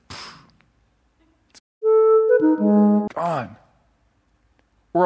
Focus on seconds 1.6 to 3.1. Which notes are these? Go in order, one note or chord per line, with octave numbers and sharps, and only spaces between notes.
A4
B4
D#4
G#3